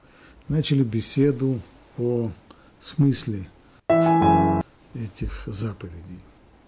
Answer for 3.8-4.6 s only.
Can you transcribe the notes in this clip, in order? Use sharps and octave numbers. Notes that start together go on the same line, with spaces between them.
E3 E5
E3 G#5
F#1 G#5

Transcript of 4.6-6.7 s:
этих заповедей.